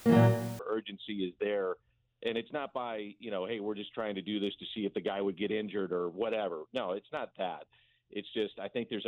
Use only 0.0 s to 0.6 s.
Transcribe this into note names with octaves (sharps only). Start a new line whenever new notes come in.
A#2 E3 F#3 A#3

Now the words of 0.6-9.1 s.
urgency is there and it's not by you know hey we're just trying to do this to see if the guy would get injured or whatever no it's not that it's just i think there's